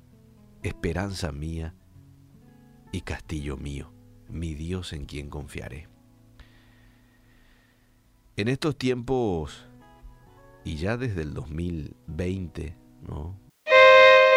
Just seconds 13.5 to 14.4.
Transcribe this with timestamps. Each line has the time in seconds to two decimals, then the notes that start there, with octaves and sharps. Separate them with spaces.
13.68 C5 D#5